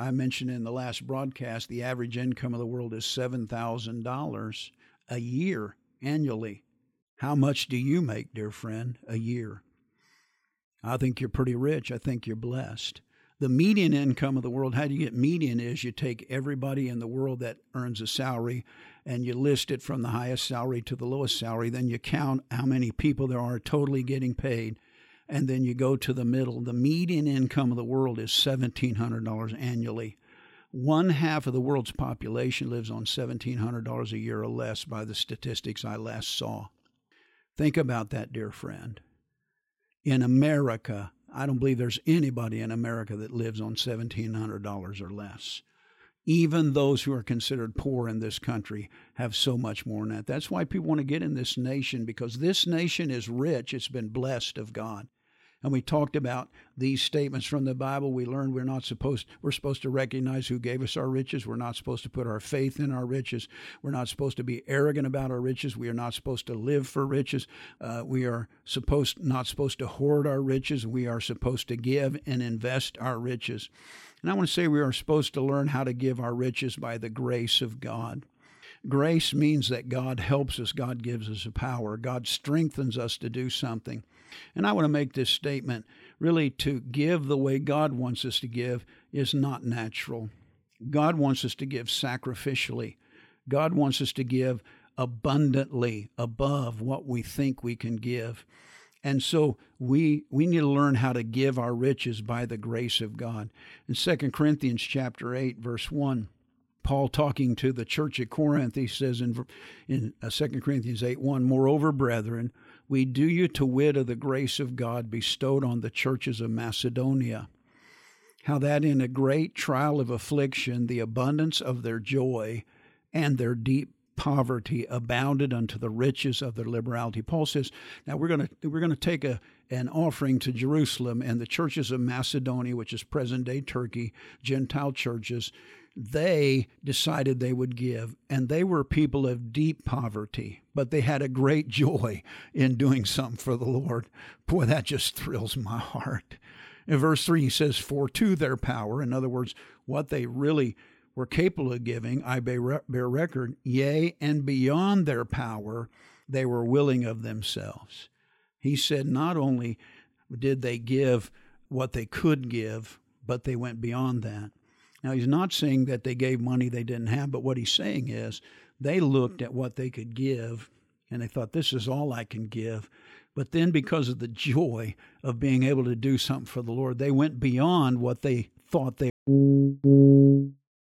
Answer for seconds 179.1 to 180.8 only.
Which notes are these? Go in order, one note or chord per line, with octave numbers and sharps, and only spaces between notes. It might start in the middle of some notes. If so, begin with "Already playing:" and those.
C#3
C#3